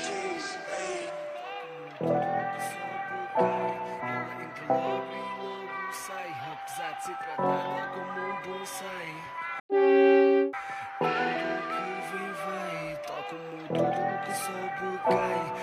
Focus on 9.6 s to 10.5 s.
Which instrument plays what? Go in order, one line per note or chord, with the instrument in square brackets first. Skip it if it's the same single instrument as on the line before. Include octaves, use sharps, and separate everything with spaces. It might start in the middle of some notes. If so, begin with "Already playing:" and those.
[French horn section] C#4 G4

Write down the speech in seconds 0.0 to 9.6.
Apesar de ser tratada como um bonsai